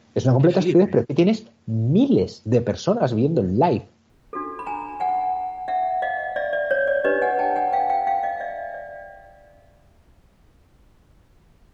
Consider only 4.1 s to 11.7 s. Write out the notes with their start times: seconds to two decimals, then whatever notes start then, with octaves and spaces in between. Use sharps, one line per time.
4.33 D4 F#4 A4
4.59 B5
4.66 G#5 A#5
5.00 F#5 G#5
5.68 E5 F#5
6.02 D#5 F5
6.36 D5 E5
6.53 D5
6.71 C#5
6.87 D5
7.04 D4 G4 B4 C#5 D#5
7.22 F#5 G#5
7.39 G5 A5
7.56 F#5 G#5
7.73 F5 G5
7.90 F5 G5
8.07 F5 G5
8.23 D#5 F5
8.40 D5 E5
8.74 D5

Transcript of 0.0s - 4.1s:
Es una completa estupidez, pero es que tienes miles de personas viendo el live